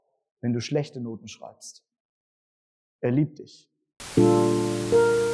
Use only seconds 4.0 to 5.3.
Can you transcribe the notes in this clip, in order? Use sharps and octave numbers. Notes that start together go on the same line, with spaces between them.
A#2 G3 D4 F4 A4
A#4